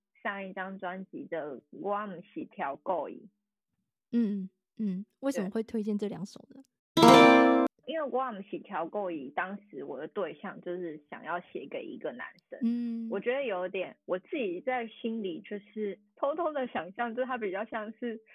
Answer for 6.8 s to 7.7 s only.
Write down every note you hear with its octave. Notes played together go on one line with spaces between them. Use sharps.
E4
A#3
C4
D5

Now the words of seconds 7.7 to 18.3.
因为我们是调过以当时我的对象就是想要写给一个男生，嗯，我觉得有点我自己在心里就是偷偷的想象，就是他比较像是